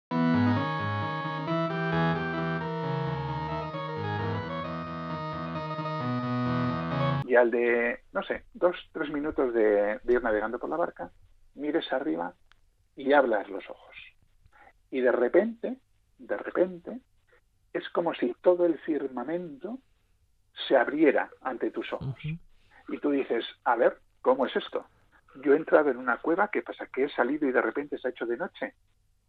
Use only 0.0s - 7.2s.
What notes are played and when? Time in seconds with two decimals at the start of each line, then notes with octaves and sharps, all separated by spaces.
0.11 E3 B3
0.34 G#2
0.46 D#4
0.56 D#3 C#4
0.79 G#2
1.02 D#3
1.24 D#3
1.47 E3 E4
1.70 E3 G4
1.92 E2 G#4
2.15 E2 G4
2.33 E4
2.37 E3 G4
2.61 E3 A#4
2.83 C#3
3.06 D#2
3.28 D#3
3.48 D#3 E5
3.62 D#5
3.74 D#3 C#5
3.88 A#4
3.96 G#2
4.04 G#4
4.19 E2 A#4
4.34 B4
4.42 E2
4.49 C#5
4.64 E2 D#5
4.87 E2
5.10 D#3
5.32 E2
5.55 D#3 D#5
5.70 D#5
5.78 D#3
5.85 D#5
6.00 B2
6.23 B2
6.46 E2
6.69 E2
6.91 C#3 D#5
7.00 C#5